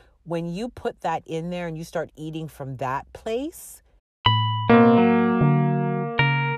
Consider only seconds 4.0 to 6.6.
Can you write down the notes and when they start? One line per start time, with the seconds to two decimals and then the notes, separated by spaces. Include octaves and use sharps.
4.26 A2 B5
4.69 B2 A#3 C4
4.98 F#3
5.41 D3
6.19 C#3 A#4